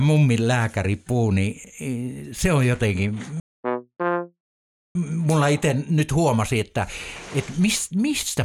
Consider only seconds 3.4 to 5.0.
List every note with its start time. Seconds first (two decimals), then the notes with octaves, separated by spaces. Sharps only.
3.64 B2
4.00 F3